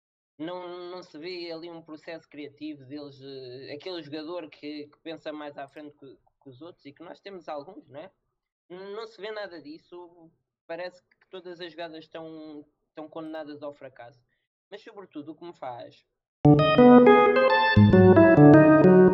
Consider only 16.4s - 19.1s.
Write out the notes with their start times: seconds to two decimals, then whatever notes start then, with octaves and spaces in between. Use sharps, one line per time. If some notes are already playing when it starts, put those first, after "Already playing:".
16.45 D3
16.59 D#5
16.78 B3
17.07 G#4
17.36 C5
17.50 A5
17.76 G#2
17.93 F#3
18.16 E4
18.37 D3
18.54 D#4
18.84 F#3